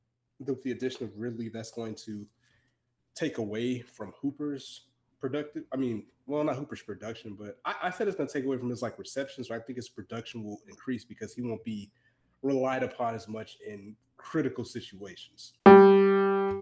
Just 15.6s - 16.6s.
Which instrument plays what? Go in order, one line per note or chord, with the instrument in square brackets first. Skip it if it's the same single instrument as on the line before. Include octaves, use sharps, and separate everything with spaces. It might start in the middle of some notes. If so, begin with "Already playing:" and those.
[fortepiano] G3